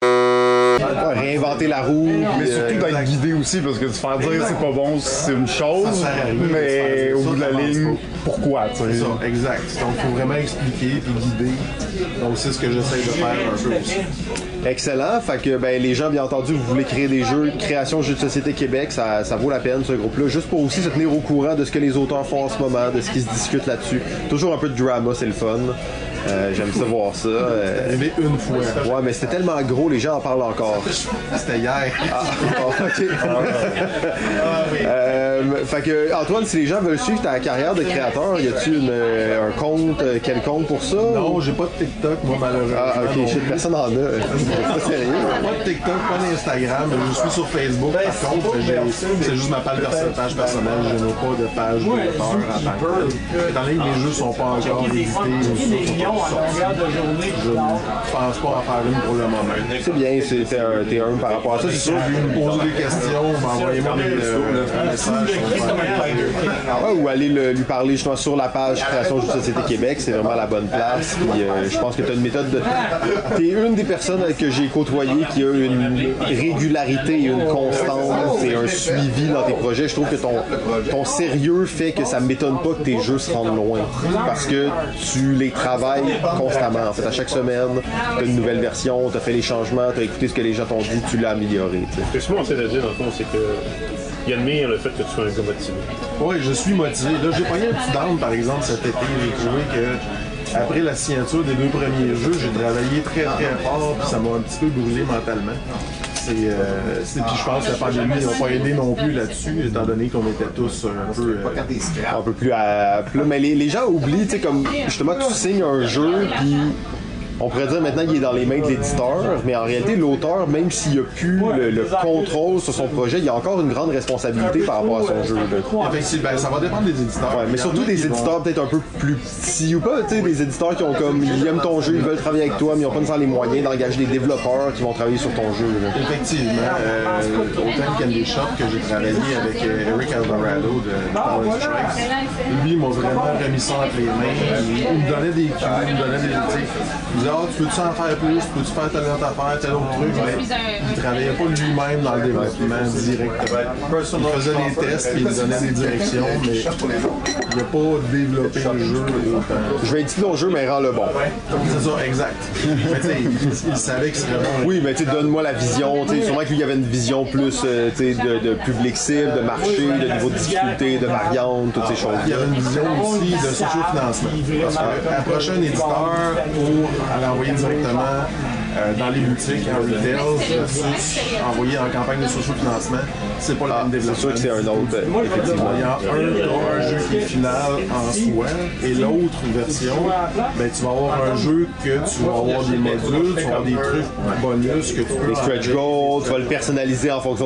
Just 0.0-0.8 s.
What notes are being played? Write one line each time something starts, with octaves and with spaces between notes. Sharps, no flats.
B2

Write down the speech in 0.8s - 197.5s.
Ouais, réinventer la roue. Mais puis, euh, surtout d'être guidé aussi, parce que se faire dire c'est pas bon, c'est une chose, mais au bout de la ligne, pourquoi, tu sais? C'est ça, exact. Donc il faut vraiment expliquer puis guider. Donc c'est ce que j'essaie de faire un peu aussi. Excellent. Fait que ben, les gens, bien entendu, vous voulez créer des jeux, création Jeux de Société Québec, ça, ça vaut la peine ce groupe-là, juste pour aussi se tenir au courant de ce que les auteurs font en ce moment, de ce qui se discute là-dessus. Toujours un peu de drama, c'est le fun. Euh, J'aime ça voir ça. euh. Arrivé une fois. Ouais, mais c'était tellement gros, les gens en parlent encore. C'était hier. Ah, ok. Euh, fait que, Antoine, si les gens veulent suivre ta carrière de créateur, y a-tu euh, un compte euh, quelconque pour ça? Non, j'ai pas de TikTok, moi, malheureusement. Ah, ok, plus. personne en a. C'est pas sérieux. Pas de TikTok, pas d'Instagram. Je suis sur Facebook, par contre. C'est juste ma page, perso- page personnelle. Je n'ai pas de page que tel. Étant donné que les jeux sont pas encore édités, je ne pense pas en faire une pour le moment. C'est bien, c'est- t'es un, un par rapport à ça, c'est sûr. Si vous me posez des questions, envoyez-moi des un message. Ouais, ou aller le- lui parler justement sur la page Création de Société Québec, c'est vraiment la bonne place. Puis euh, je pense que tu as une méthode de. T'es une des personnes que j'ai côtoyé qui a une régularité et une constance et un suivi dans tes projets. Je trouve que ton, ton sérieux fait que ça m'étonne pas que tes jeux se rendent loin. Parce que tu les travailles constamment. En fait, à chaque semaine, tu as une nouvelle version, tu as fait les changements, tu as écouté ce que les gens t'ont dit, tu l'as amélioré. Ce que Simon essaie de dire, dans le fond, c'est que. Il admire le fait que tu sois un gars motivé. Oui, je suis motivé. Là, j'ai pogné un petit down, par exemple, cet été. J'ai trouvé que après la signature des deux premiers jeux, j'ai travaillé très très fort, puis ça m'a un petit peu brûlé mentalement. C'est, euh, puis je pense que la pandémie n'a pas aidé non plus là-dessus, étant donné qu'on était tous un peu. euh, un peu plus à plat. Mais les, les gens oublient, tu sais, comme justement, tu signes un jeu, puis on pourrait dire maintenant qu'il est dans les mains de l'éditeur, mais en réalité, l'auteur, même s'il n'y a plus le, le contrôle sur son projet, il y a encore une grande responsabilité par rapport à son jeu. là. Effectivement, ben, ça va dépendre des éditeurs. Ouais, mais surtout des éditeurs peut-être un peu plus petits ou pas, tu sais, des éditeurs qui ont comme, ils aiment ton jeu, ils veulent travailler avec toi, mais ils n'ont pas nécessairement les moyens d'engager des développeurs qui vont travailler sur ton jeu. là. Effectivement, euh, autant Candy Shop que j'ai travaillé avec euh, Eric Alvarado de, Power Strikes, lui il m'a vraiment remis ça entre les mains. Il, il me donnait des cues, il me donnait des tu disait Ah, tu peux-tu en faire plus, peux-tu faire telle autre affaire, tel autre truc, mais il travaillait pas lui-même dans le développement directement. Il faisait des tests, puis il me donnait des directions, mais il n'a pas développé le jeu. Je vais éditer ton jeu, mais rends-le bon. C'est ça, exact. Mais tu sais, il, savait que serait bon. Oui, mais tu sais, donne-moi la vision. tu sais, Sûrement qu'il y avait une vision plus euh, tu sais, de, de public cible, de marché, de niveau de difficulté, de variante, toutes ces choses. Il y avait une vision aussi de socio-financement. Parce qu'approcher un éditeur pour l'envoyer directement euh, dans les boutiques, en retail, versus envoyer en campagne de socio-financement, c'est pas le même développement. C'est sûr que c'est un autre, euh, effectivement. Il y a un, jeu qui est final en soi, et l'autre version, ben, tu vas avoir un jeu que tu vas avoir des modules, tu vas avoir des trucs bonus que tu peux Des stretch goals, tu vas le personnaliser en fonction